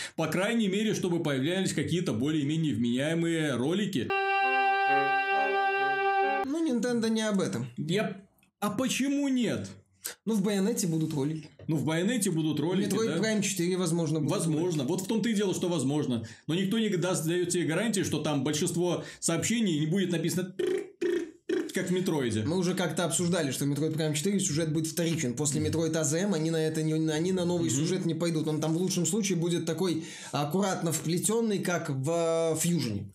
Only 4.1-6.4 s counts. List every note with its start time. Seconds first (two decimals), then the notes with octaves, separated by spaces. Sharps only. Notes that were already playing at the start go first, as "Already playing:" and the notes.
Already playing: G4
4.43 C4
4.88 C#3
5.33 G#3 C#4
5.78 C#3
6.23 G#3 C#4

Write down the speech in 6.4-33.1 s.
Ну, Nintendo не об этом. Я а почему нет? Ну, в Байонете будут ролики. Ну, в Байонете будут ролики, Metroid да? Prime 4, возможно, будут Возможно. Ролики. Вот в том-то и дело, что возможно. Но никто не даст, дает тебе гарантии, что там большинство сообщений не будет написано как в Метроиде. Мы уже как-то обсуждали, что в Metroid Prime 4 сюжет будет вторичен. После Metroid AZM они на это не, они на новый mm-hmm. сюжет не пойдут. Он там в лучшем случае будет такой аккуратно вплетенный, как в Fusion.